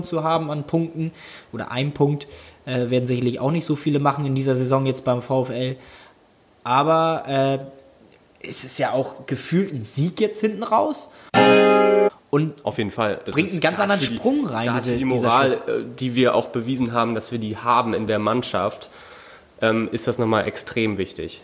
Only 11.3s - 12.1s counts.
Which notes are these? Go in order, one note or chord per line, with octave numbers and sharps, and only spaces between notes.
G3 C4 D#4 G#4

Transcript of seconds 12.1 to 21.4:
Und auf jeden Fall. Das bringt einen ganz anderen die, Sprung rein. Diese, die Moral, äh, die wir auch bewiesen haben, dass wir die haben in der Mannschaft, ähm, ist das nochmal extrem wichtig.